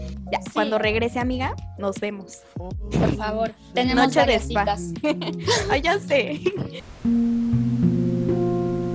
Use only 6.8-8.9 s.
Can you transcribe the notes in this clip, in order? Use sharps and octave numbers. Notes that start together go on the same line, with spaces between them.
A#3
B2
F3
F4